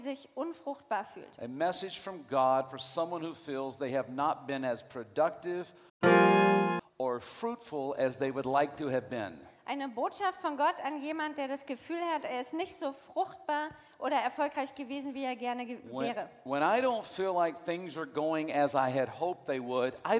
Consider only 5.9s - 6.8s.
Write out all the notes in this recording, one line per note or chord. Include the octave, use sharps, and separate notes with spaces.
F3 G3 A#3 F4 G#5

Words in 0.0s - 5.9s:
sich unfruchtbar fühlt. a message from God for someone who feels they have not been as productive